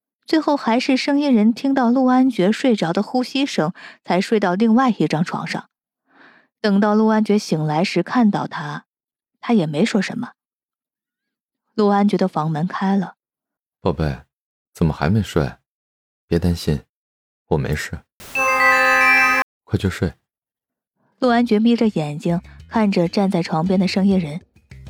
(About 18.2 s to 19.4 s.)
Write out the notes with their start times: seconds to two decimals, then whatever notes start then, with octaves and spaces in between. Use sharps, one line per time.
18.35 C4 G#4 C5 E7
18.48 C7
18.60 B6
18.72 A6
18.85 E7
19.01 D7
19.17 E7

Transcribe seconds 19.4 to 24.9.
快去睡。陆安觉眯着眼睛看着站在床边的生意人，